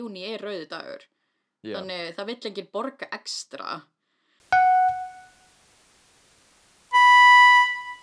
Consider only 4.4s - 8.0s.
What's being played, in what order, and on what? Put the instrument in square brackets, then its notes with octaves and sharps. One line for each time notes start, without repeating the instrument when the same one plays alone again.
[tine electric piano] F#5
[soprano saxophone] B5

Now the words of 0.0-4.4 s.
júni er rauðudagur Já. þannig það vill ekki borga ekstra